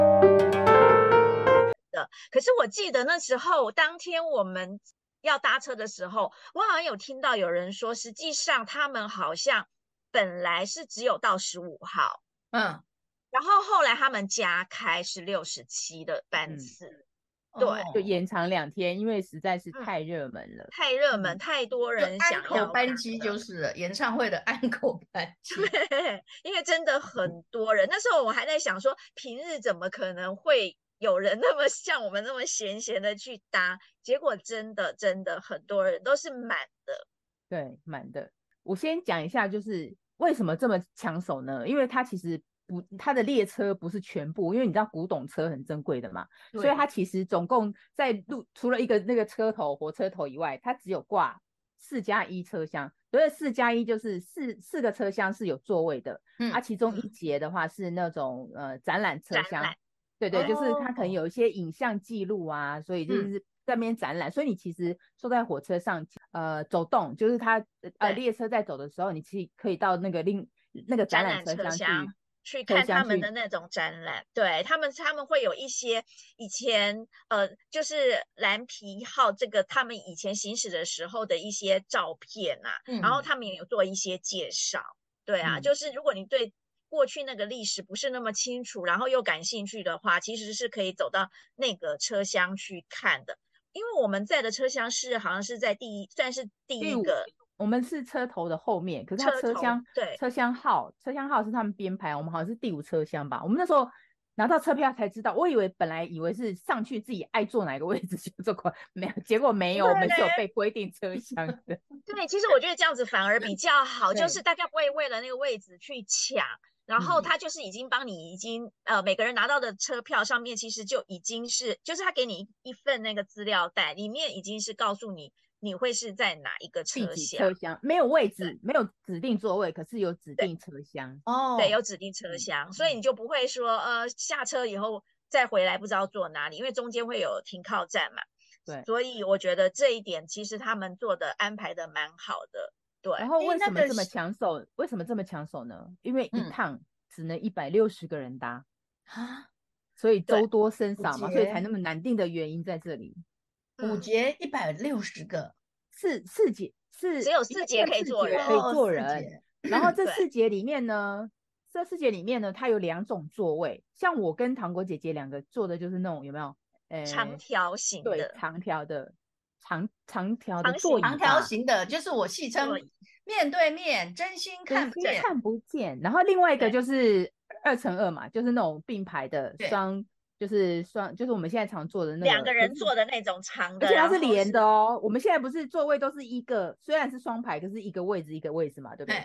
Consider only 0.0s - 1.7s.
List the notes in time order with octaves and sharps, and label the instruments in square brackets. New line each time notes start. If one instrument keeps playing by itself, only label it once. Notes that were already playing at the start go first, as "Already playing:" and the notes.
Already playing: [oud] G2 [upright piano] D#4
[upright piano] G4
[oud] F#2
G2
[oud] A2 [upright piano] A4
[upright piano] C5
A#4
A4
A#4
C5
A#4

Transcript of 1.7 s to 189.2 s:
的。嗯、可是我记得那时候当天我们要搭车的时候，我好像有听到有人说，实际上他们好像本来是只有到十五号，嗯，然后后来他们加开是六十七的班次。嗯对，就延长两天，因为实在是太热门了，嗯、太热门，太多人想要班机，就是演唱会的安口班 机。对，因为真的很多人，那时候我还在想说，平日怎么可能会有人那么 像我们那么闲闲的去搭？结果真的真的很多人都是满的，对，满的。我先讲一下，就是为什么这么抢手呢？因为它其实。不，它的列车不是全部，因为你知道古董车很珍贵的嘛，所以它其实总共在路除了一个那个车头火车头以外，它只有挂四加一车厢，所以四加一就是四四个车厢是有座位的，嗯，啊，其中一节的话是那种呃展览车厢，对对，就是它可能有一些影像记录啊，哦、所以就是在那边展览，嗯、所以你其实坐在火车上呃走动，就是它呃列车在走的时候，你其实可以到那个另那个展览车厢去。去看他们的那种展览，对他们他们会有一些以前呃，就是蓝皮号这个他们以前行驶的时候的一些照片啊，嗯、然后他们也有做一些介绍，对啊，嗯、就是如果你对过去那个历史不是那么清楚，然后又感兴趣的话，其实是可以走到那个车厢去看的，因为我们在的车厢是好像是在第一，算是第一个。我们是车头的后面，可是它车厢对车厢号车厢号是他们编排，我们好像是第五车厢吧。我们那时候拿到车票才知道，我以为本来以为是上去自己爱坐哪个位置就坐过，没有，结果没有，我们是有被规定车厢的。对，其实我觉得这样子反而比较好，就是大家不会为了那个位置去抢，然后他就是已经帮你已经呃每个人拿到的车票上面其实就已经是，就是他给你一份那个资料袋，里面已经是告诉你。你会是在哪一个车厢？车厢没有位置，没有指定座位，可是有指定车厢哦。对，有指定车厢，嗯、所以你就不会说呃下车以后再回来不知道坐哪里，因为中间会有停靠站嘛。对，所以我觉得这一点其实他们做的安排的蛮好的。对，然后为什么这么抢手？欸、为什么这么抢手呢？因为一趟只能一百六十个人搭啊，嗯、所以周多生少嘛，所以才那么难定的原因在这里。五节一百六十个，四四节四只有四节可以坐人，可以坐人。然后这四节里面呢，这四节里面呢，它有两种座位。像我跟糖果姐姐两个坐的就是那种有没有？呃，长条形的，对，长条的，长长条的座椅，长条形的，就是我戏称面对面，真心看不见，看不见。然后另外一个就是二乘二嘛，就是那种并排的双。就是双，就是我们现在常坐的那两个人坐的那种长的，而且它是连的哦。我们现在不是座位都是一个，虽然是双排，可是一个位置一个位置嘛，对不对？